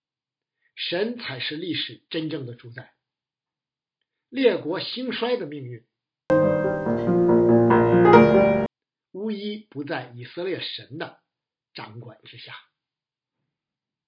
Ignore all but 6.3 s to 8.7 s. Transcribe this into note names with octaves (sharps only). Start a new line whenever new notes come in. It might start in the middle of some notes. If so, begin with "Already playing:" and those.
Already playing: G2 D#3 D#4 C5
G2
G3
A#1
F3
A#1
A#2
A#1
F3
G#4
D2 A#4
G3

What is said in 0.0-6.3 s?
神才是历史真正的主宰，列国兴衰的命运。